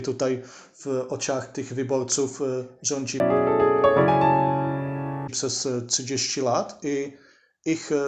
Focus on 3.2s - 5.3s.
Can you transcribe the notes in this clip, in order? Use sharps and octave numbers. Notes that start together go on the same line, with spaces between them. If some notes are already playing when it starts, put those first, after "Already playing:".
Already playing: B2 F#3 C#4 E4 D5 E5
G#4
A4
G#4
C#5
C#3 F#3 C#4 E4 D5
G#5
A5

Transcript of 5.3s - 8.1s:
przez 30 lat i ich